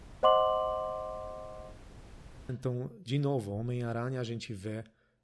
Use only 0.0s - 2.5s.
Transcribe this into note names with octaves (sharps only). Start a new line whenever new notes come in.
C5 D#5 F#5 C6 D6 F#7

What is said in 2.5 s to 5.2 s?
Então, de novo, Homem-Aranha a gente vê